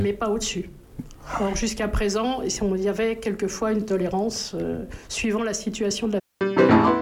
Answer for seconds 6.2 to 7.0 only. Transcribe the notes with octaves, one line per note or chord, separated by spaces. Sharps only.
G3
C3 E3 G3 C4 B4
A1 F2 A3 E4 G#4
B3 E4 C6 D6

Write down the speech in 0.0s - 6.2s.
mais pas au-dessus. Or, jusqu'à présent, il y avait quelquefois une tolérance euh, suivant la situation de la